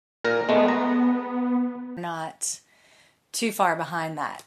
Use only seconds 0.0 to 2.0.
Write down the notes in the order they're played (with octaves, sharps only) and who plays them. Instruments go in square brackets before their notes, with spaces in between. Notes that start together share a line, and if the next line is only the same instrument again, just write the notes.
[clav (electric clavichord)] A#2 A#4 A#5
[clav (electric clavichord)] G#3 A3 [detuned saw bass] B3
[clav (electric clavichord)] A#5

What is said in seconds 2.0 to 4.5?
not too far behind that.